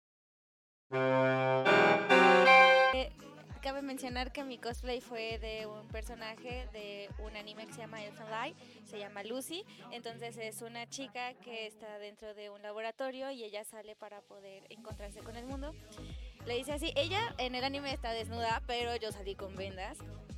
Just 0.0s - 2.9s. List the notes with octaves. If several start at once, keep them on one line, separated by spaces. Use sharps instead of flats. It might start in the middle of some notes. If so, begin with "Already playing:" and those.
C3
B2 E3 F#3 G#3 D4 G4
F#3 C4 G4
C5 G5